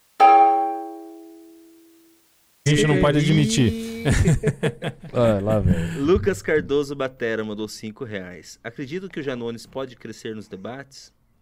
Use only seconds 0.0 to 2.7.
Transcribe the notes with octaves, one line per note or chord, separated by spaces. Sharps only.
E4 G#4 C#5 G5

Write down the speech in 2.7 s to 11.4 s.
gente que- não pode admitir. Ah, lá, velho. Lucas Cardoso Batera mandou 5 reais. Acredito que o Janones pode crescer nos debates?